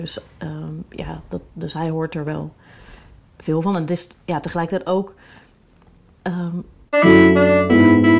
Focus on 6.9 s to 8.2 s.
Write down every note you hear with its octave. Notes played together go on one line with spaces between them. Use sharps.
D4
F#2 D3 A3 C#4 E4 F#4
D4
G#2 G#3 B3 E4
E4